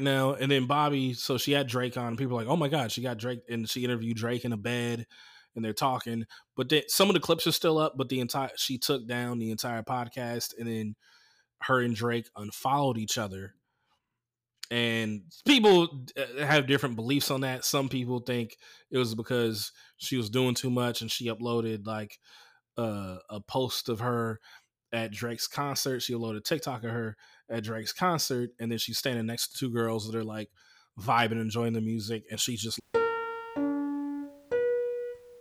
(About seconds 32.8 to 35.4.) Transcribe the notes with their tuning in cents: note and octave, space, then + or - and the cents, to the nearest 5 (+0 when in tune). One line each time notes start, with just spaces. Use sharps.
A#4 -35
D4 -45
B4 -35